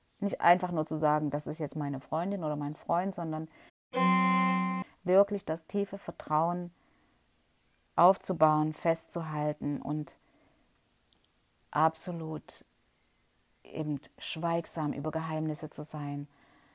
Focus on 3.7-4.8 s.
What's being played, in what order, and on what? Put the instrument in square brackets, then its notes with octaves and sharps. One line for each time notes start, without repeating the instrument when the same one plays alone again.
[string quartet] F#3 C4